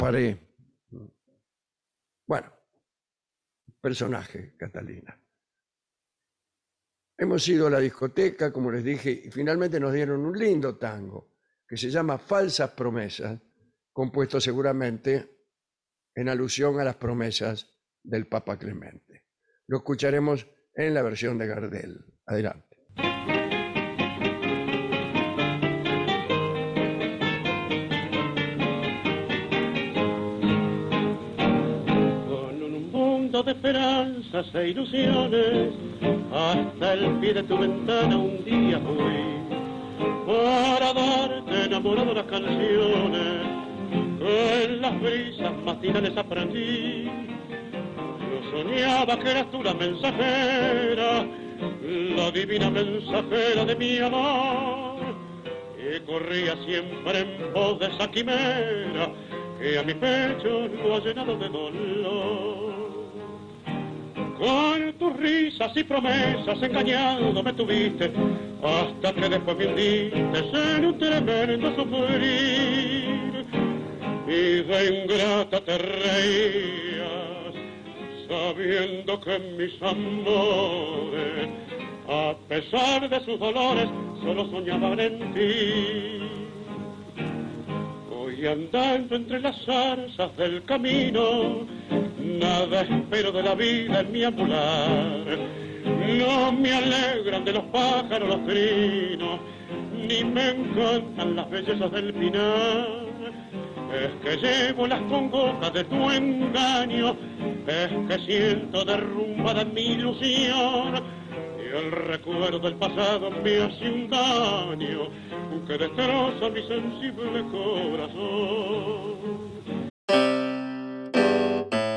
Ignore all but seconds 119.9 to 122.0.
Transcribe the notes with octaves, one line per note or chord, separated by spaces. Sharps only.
C3 G3
E2 G2
A2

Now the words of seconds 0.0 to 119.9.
Paré. Bueno, personaje, Catalina. Hemos ido a la discoteca, como les dije, y finalmente nos dieron un lindo tango que se llama Falsas Promesas, compuesto seguramente en alusión a las promesas del Papa Clemente. Lo escucharemos en la versión de Gardel. Adelante. Con un mundo de esperanzas e ilusiones, hasta el pie de tu ventana un día fui para darte enamorado las canciones en las brisas matinales aprendí. Yo soñaba que eras tú la mensajera, la divina mensajera de mi amor, y corría siempre en pos de esa quimera que a mi pecho lo ha llenado de dolor. Con tus risas y promesas engañado me tuviste, hasta que después me hundiste en un tremendo sufrir. De ingrata te reías, sabiendo que mis amores, a pesar de sus dolores, solo soñaban en ti. Hoy andando entre las zarzas del camino, nada espero de la vida en mi ambular. No me alegran de los pájaros los trinos, ni me encantan las bellezas del pinar. Es que llevo las congojas de tu engaño, es que siento derrumbada mi ilusión. Y el recuerdo del pasado me hace un daño que destroza mi sensible corazón.